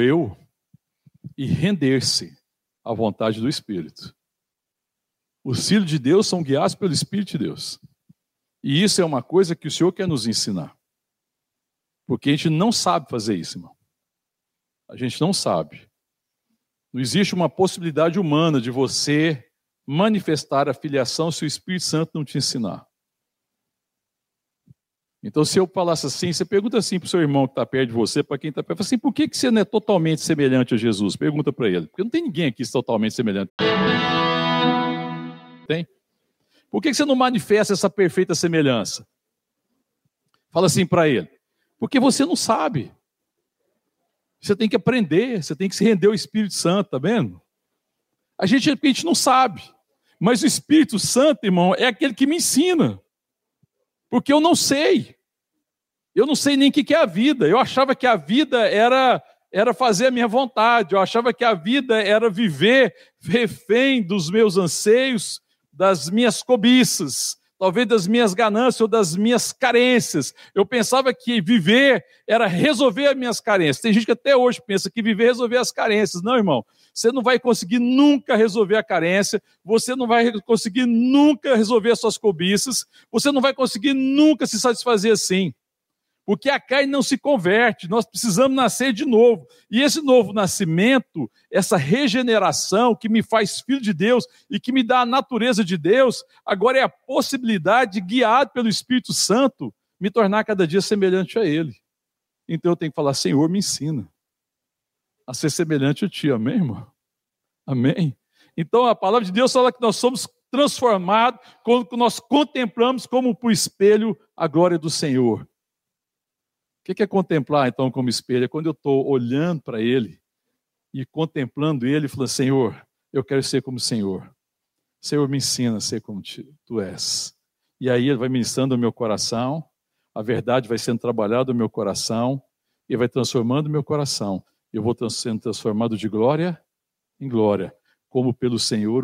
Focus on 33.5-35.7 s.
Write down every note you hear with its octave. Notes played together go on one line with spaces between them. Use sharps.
E3 A3
B3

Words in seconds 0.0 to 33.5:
eu e render-se à vontade do Espírito. Os filhos de Deus são guiados pelo Espírito de Deus. E isso é uma coisa que o Senhor quer nos ensinar. Porque a gente não sabe fazer isso, irmão. A gente não sabe. Não existe uma possibilidade humana de você manifestar a filiação se o Espírito Santo não te ensinar. Então, se eu falasse assim, você pergunta assim para o seu irmão que está perto de você, para quem está perto, assim, por que, que você não é totalmente semelhante a Jesus? Pergunta para ele. Porque não tem ninguém aqui totalmente semelhante,